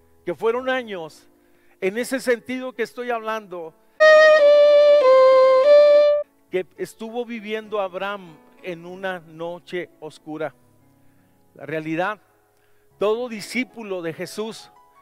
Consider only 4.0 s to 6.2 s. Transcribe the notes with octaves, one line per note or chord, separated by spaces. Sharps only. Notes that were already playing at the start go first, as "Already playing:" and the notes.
Already playing: D#5
D5
C5
D5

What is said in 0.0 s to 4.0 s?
que fueron años, en ese sentido que estoy hablando,